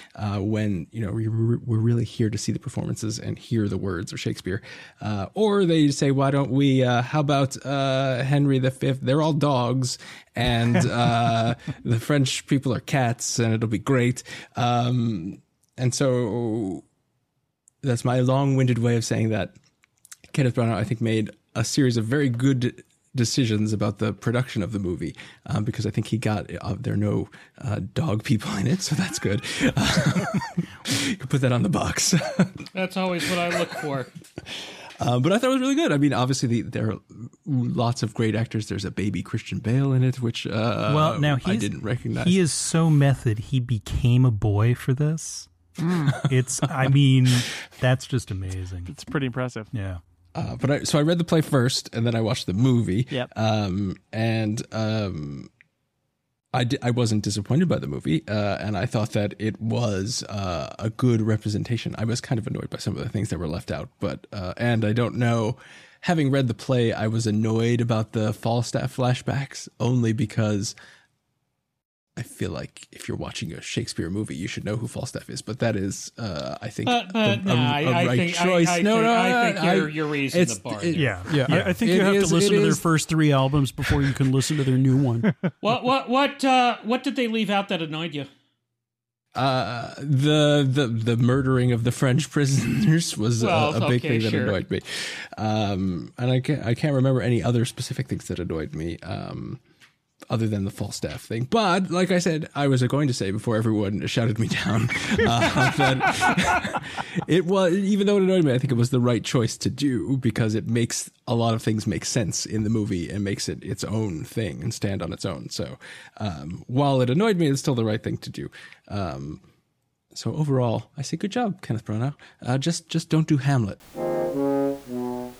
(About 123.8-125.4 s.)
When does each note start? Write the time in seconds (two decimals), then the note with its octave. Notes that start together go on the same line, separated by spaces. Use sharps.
123.95 C3 D#3 F3 G#3 A#3 C4
124.32 C#3
124.87 B2